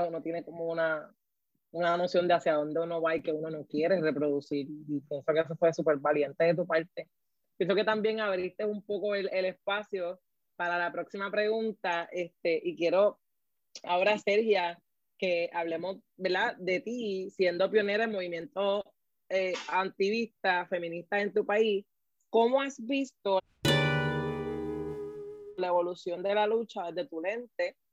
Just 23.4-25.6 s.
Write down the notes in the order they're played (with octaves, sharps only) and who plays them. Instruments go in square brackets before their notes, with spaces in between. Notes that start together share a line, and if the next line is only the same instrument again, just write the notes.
[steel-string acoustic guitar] D#2 D#3 G4 [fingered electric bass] D3 [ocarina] G#4 [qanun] B4 D5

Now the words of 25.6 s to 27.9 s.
la evolución de la lucha desde tu lente